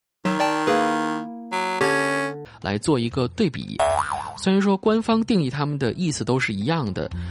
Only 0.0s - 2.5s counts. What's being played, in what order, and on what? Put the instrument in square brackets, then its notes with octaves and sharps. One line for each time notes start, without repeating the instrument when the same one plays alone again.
[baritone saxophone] D#3 [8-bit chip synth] F#3 [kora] E5
[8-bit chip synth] D5 G5 A5
[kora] A#3 E4 [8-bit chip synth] G#4 B4
[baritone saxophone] F#3
[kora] D3 [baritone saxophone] C#4 [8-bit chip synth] G4 G#6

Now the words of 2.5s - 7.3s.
来做一个对比。虽然说官方定义它们的意思都是一样的，